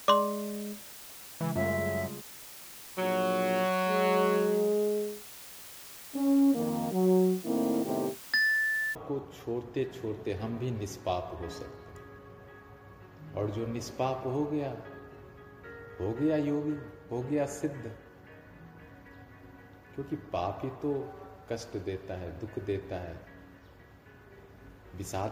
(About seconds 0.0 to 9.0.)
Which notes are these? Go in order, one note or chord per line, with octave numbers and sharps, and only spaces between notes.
G#3 D5 C6 D6
C#3 E3 G#3
F#2 G3 A3 F4 E5
G#4
A#1 F#3
G#3
C#4
F2 D#3 A#3
F#3
A2 D#3 A#3 C4 E4
A2 C3 D#3 B3 G4
A6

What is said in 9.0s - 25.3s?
को छोड़ते छोड़ते हम भी निष्पाप हो सकते। और जो निष्पाप हो गया हो गया योगी, हो गया सिद्ध। क्योंकि पाप तो कष्ट देता है, दुख देता है, विषाद